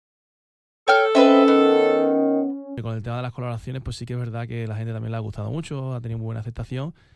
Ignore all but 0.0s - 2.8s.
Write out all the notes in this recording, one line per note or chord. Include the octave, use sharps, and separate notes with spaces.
A4 C#5 G5 F6
C4 C#4 B4 D#5 E5
D#3 B3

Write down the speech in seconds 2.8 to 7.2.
y con el tema de las colaboraciones, pues sí que es verdad que la gente también le ha gustado mucho, ha tenido muy buena aceptación.